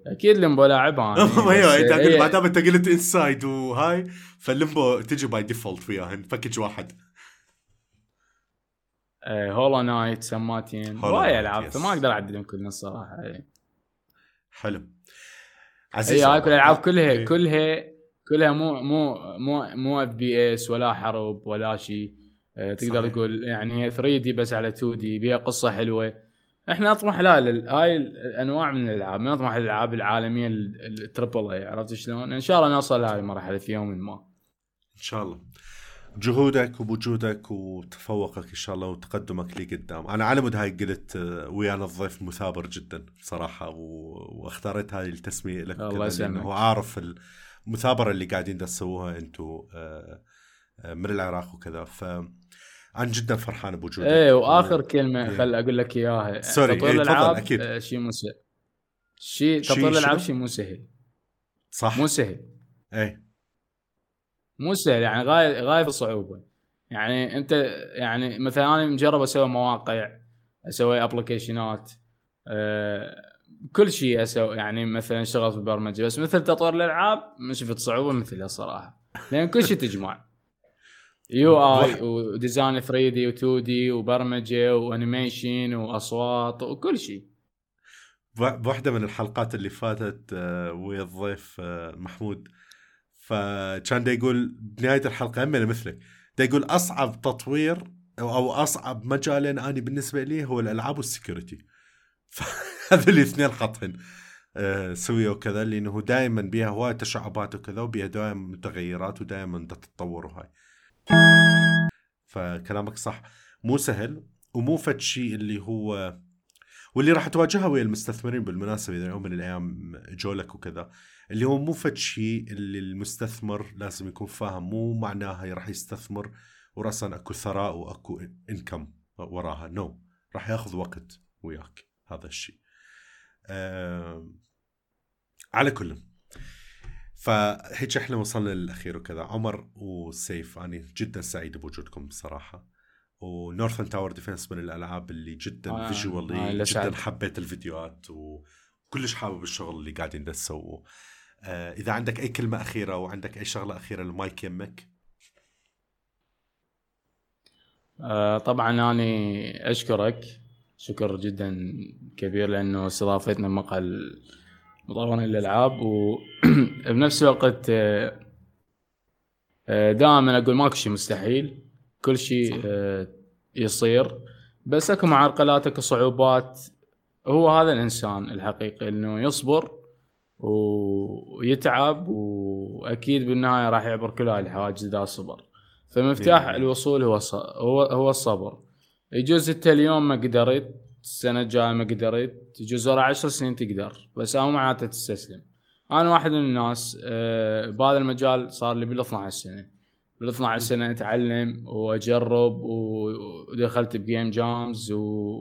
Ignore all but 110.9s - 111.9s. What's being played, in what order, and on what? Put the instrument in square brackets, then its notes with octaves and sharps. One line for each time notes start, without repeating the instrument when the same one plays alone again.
[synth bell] E3 G#3 [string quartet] G#6